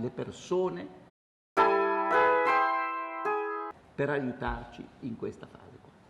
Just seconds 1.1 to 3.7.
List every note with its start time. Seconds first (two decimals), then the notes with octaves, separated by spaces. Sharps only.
1.57 G3 E4 A4 G#5
2.11 G#4 B4 E5
2.45 C5 G5 C6 E6
3.25 G#4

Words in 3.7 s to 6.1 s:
per aiutarci in questa fase.